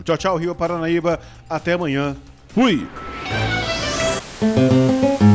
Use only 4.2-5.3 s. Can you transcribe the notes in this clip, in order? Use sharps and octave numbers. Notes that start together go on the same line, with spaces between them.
A3
C3
C3
C4
C#4
G#2